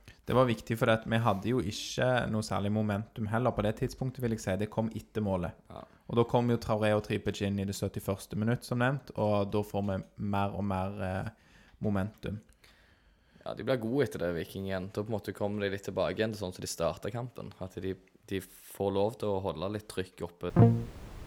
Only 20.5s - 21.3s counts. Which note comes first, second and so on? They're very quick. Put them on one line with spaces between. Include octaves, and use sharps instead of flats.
F3 A#2 A#3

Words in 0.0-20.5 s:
Det var viktig, for at vi hadde jo ikke noe særlig momentum heller på det tidspunktet, vil jeg si. Det kom etter målet. Ja. Og da kom jo Traoré og Tripic inn i det 71. minutt, som nevnt, og da får vi mer og mer eh, momentum. Ja, de blir gode etter det, Viking igjen. Da på en måte kommer de litt tilbake igjen til sånn som de starta kampen. At de, de får lov til å holde litt trykk oppe.